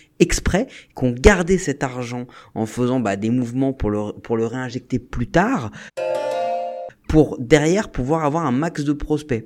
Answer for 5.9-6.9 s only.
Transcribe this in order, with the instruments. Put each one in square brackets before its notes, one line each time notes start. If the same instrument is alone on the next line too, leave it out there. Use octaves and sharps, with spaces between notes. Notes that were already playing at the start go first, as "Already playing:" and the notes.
[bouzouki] F3 [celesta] D#5
[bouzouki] D4 [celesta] D5
[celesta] C5
[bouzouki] A#3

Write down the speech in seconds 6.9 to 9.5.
pour derrière pouvoir avoir un max de prospects.